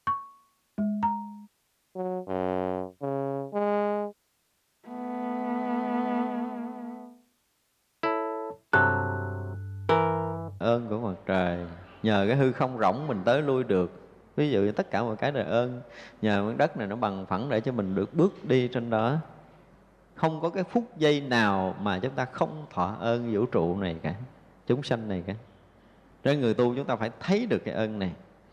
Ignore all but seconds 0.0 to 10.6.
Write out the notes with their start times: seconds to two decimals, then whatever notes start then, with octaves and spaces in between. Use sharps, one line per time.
0.07 C#6
0.78 G#3
1.03 A#5
1.96 F#3
2.28 F#2
3.01 C#3
3.53 G#3
4.88 A3 B3
8.03 E4 A4 C#5 A5
8.73 G2 C3 F#3 A4 F#6
9.89 E3 A#4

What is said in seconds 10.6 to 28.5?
ơn của mặt trời. Nhờ cái hư không rỗng mình tới lui được. Ví dụ như tất cả mọi cái là ơn. Nhờ miếng đất này nó bằng phẳng để cho mình được bước đi trên đó. Không có cái phút giây nào mà chúng ta không thọ ơn vũ trụ này cả, chúng sanh này cả nên người tu chúng ta phải thấy được cái ơn này.